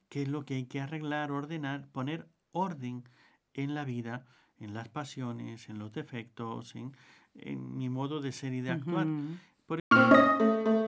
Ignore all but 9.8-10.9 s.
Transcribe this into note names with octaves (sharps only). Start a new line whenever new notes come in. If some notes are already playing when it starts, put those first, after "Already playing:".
A#2 C4 C#6 F6
C#4 D#5 D#6 A#6
A3
A3